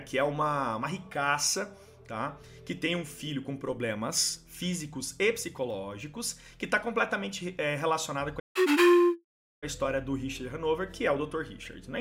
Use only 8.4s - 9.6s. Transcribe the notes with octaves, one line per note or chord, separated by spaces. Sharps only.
F#4
D4
F4